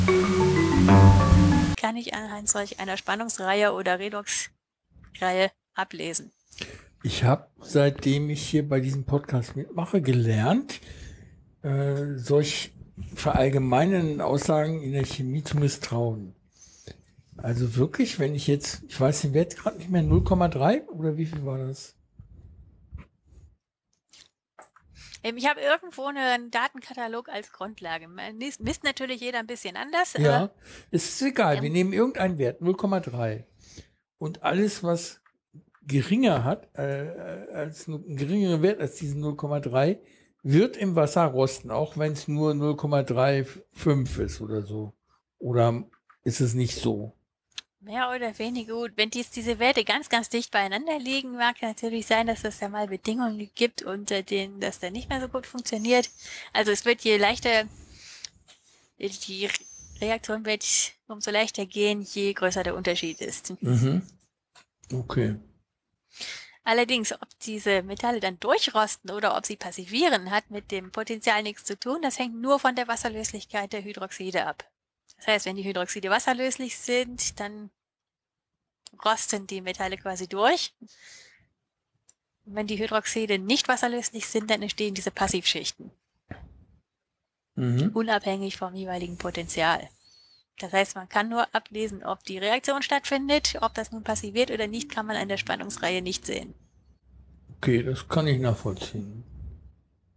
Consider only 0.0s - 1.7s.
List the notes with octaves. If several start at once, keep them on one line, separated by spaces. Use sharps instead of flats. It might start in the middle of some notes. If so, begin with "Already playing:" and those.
Already playing: F#2
F#4
G3
D3
E4
F#2 C#4
G2 G3
E3
G2
E3
F#2 D4
B3